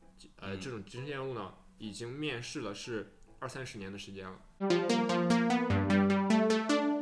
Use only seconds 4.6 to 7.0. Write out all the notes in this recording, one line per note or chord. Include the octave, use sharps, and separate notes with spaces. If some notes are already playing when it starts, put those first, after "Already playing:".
Already playing: G3
F3
A#3
F3
A#3
B3
G2
G3
G3
A3
A3
D4